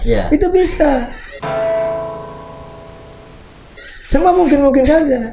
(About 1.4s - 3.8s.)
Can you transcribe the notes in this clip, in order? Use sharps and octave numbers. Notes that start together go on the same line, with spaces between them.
E2 C#3 A3 C4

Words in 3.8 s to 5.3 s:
Semua mungkin-mungkin saja.